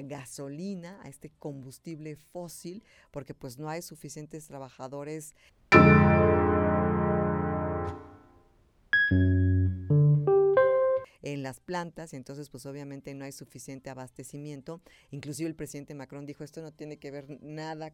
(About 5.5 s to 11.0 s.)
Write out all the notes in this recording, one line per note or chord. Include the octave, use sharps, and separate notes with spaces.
F2 G#2 D3 E6 A6 D7
G#6
F#2
D3
G4
C5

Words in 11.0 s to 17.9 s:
en las plantas y entonces pues obviamente no hay suficiente abastecimiento. Inclusive el presidente Macron dijo, esto no tiene que ver nada